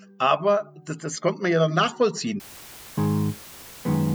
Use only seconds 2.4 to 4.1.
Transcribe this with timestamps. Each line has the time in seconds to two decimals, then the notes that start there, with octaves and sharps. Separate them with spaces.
2.97 G#2 D#3 G#3
3.85 F#2 D#3 G#3 B3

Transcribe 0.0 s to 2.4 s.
Aber das, das konnte man ja dann nachvollziehen.